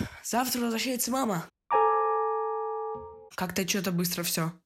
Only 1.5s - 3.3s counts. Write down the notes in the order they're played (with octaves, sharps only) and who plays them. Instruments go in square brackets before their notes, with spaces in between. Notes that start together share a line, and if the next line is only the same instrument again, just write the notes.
[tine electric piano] A4 C5 G#5 A#5 D6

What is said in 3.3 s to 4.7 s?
Как-то что-то быстро все.